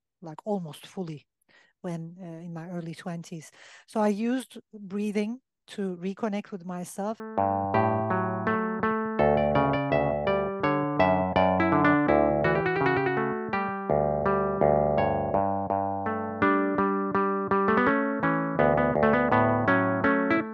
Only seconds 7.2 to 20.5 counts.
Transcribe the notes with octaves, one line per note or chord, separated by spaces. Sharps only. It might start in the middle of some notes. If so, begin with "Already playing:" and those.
Already playing: A3
G2
A2 G4
F#3
A3
A3
D2 A4
D5
C#3 D5
D5
D2 E5
G3 D5
D3 C#5
F#2 E5
F#2 D5
E4
D3
D4
D2 E4
E3 F#4
G4
F#4
G4
C#3
F#4
G4
F#4
A3
G3 G4
D2
G3
D2
G2 C#5
G2
G2
A3
G3 D4
G3
G3
G3
A3
B3
A3 C#4
E3 C#4
D2 B3
B3
D2
A3
B3
A2 B3
F#3 C#4
A3 C#4
E4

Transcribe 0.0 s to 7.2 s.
like almost fully when uh, in my early 20s so i used breathing to reconnect with myself.